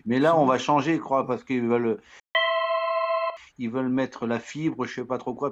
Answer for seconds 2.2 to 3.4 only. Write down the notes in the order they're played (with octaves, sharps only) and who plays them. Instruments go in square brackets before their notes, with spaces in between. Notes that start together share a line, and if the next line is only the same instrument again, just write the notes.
[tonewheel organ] E5 C6